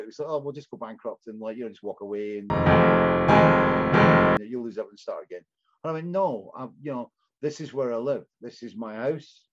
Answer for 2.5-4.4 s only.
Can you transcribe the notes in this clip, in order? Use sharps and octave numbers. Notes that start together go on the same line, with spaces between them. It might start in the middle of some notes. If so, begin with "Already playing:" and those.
Already playing: F1 F2 D#3 G#3 A#5
F1 F2 D#3 G#3
F1 F2 D#3 G#3 G#5
F1 F2 D#3 G#3